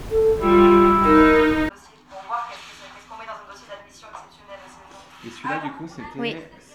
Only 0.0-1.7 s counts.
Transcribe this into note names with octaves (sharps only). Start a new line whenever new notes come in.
A4
G3 E4 F4
D#4 A#4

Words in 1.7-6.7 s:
pour voir qu'est-ce qu'on met dans un dossier d'admission exceptionnel Et celui-là, du coup, c'était Oui.